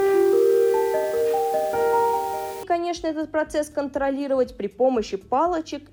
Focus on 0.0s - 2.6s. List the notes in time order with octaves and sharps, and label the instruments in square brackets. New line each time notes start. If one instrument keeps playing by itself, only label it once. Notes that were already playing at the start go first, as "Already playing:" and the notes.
Already playing: [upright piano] G4
[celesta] F4
A#4
A#4
A5
D#5
A#4
G5
D#5
[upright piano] A#4 [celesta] G5
[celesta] A#5
G5
D#5